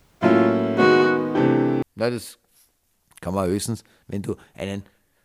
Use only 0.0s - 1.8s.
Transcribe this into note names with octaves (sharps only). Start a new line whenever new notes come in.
A2 F#3 A#3 C#4 E4 F4
D#3 G#3 B3 D#4 F#4
C3 E3 A3 D4 G4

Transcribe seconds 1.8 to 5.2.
Nein, das kann man höchstens, wenn du einen